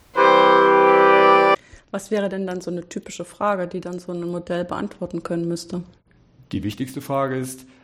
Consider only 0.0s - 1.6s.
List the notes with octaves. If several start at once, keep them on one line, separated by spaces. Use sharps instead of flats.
E3 G3 C4 G4 C5
D5